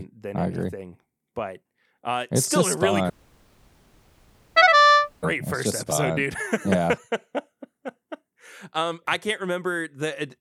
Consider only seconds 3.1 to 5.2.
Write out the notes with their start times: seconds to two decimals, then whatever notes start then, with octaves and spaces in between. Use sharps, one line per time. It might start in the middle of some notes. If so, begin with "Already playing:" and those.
4.57 E5
4.62 F#5
4.67 E5
4.73 D5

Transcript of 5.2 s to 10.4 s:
great first episode fun. dude Yeah. um, I can't remember that.